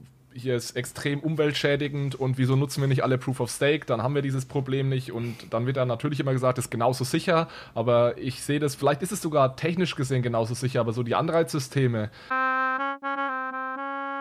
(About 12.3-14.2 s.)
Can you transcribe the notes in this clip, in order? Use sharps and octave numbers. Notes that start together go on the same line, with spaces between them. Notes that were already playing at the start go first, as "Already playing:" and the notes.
Already playing: C4
C#4
C#4
C#4
C4
C4
C#4